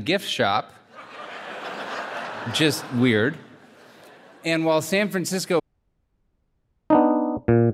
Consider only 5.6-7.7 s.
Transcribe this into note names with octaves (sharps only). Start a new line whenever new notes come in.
B3 D4 D#4
A#2